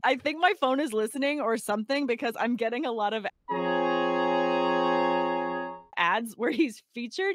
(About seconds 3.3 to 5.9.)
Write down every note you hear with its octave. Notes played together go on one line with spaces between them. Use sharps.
F3 C4 G#4 C#5 G#5 A#5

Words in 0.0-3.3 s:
I, I think my phone is listening or something because I'm getting a lot of